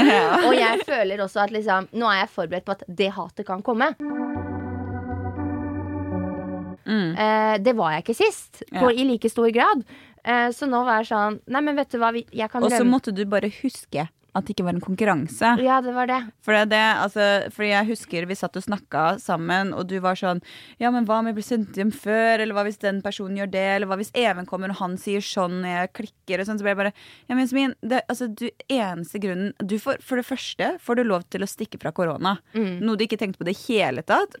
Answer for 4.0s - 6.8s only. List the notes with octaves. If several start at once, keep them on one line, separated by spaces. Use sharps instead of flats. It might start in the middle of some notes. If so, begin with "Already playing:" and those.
Already playing: D4
B3
F#2
B3
B3
F#2
D4
F#2
D4
F#3
F#3